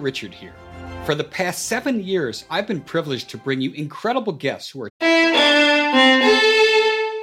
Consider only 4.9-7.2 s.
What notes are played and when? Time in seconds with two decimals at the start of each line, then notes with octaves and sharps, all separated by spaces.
5.02 E4
5.33 D4
5.93 C4
6.23 A4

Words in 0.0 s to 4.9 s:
Richard here. For the past seven years, I've been privileged to bring you incredible guests who are